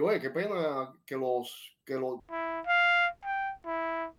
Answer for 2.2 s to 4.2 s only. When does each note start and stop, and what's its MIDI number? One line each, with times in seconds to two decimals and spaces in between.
2.31 2.60 64
2.66 3.08 77
3.24 3.53 79
3.66 4.07 64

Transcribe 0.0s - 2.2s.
oye, qué pena que los, que los,